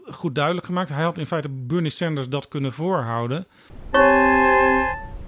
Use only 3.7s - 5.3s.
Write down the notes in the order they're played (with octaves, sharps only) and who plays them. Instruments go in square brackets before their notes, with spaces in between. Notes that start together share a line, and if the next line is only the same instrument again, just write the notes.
[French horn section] C4 G4 [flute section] C5 G#5 G#6 [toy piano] C#5 C#6 [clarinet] A5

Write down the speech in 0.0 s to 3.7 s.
goed duidelijk gemaakt. Hij had in feite Bernie Sanders dat kunnen voorhouden.